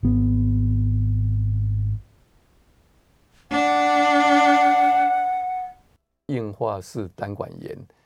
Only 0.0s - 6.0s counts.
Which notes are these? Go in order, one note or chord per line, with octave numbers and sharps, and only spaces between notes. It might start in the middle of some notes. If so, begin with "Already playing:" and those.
G#1 B3
D4 F#5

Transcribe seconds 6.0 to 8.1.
硬化式胆管炎，